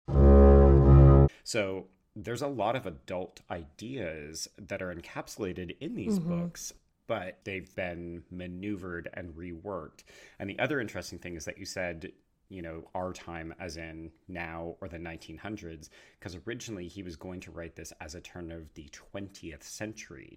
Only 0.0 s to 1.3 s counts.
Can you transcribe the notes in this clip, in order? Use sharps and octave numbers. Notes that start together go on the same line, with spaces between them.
C#2
C#2 C#3